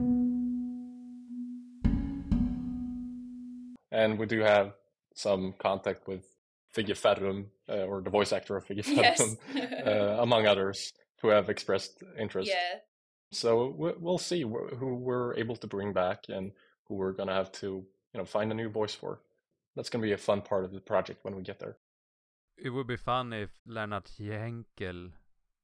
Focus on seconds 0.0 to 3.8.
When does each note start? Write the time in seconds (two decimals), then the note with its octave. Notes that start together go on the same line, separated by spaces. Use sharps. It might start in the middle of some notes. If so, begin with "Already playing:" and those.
Already playing: B3
1.84 C#4
2.31 B3